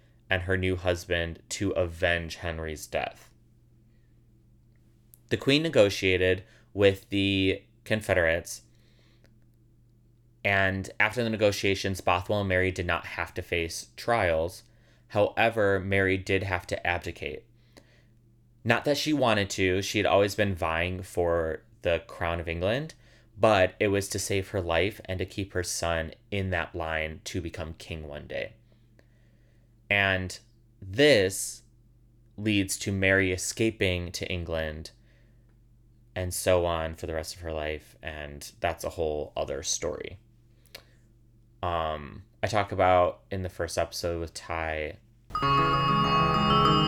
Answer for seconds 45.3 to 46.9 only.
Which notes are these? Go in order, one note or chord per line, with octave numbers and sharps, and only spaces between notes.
D#6
C#3 C#6
E3 D#6
C#3 D#6
G#3 D#6
C#2 C#6
E3
G#3 D#6
C#3 E6
D#3 D#6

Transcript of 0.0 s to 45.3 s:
and her new husband to avenge Henry's death. The Queen negotiated with the Confederates, and after the negotiations, Bothwell and Mary did not have to face trials. However, Mary did have to abdicate. Not that she wanted to, she had always been vying for the crown of England, but it was to save her life and to keep her son in that line to become king one day. And this leads to Mary escaping to England and so on for the rest of her life and that's a whole other story. Um I talk about in the first episode with Ty